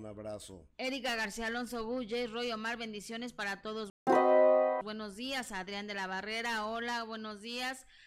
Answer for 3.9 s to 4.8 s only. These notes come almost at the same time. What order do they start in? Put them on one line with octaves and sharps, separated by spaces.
C4 F#4 B4 D#5